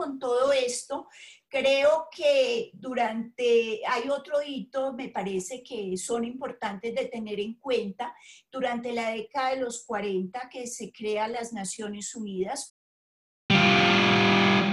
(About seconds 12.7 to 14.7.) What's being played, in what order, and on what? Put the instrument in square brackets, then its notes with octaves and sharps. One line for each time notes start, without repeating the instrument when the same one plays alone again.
[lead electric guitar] G3 F4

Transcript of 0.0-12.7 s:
con todo esto, creo que durante, hay otro hito, me parece que son importantes de tener en cuenta. Durante la década de los 40 que se crea las Naciones Unidas,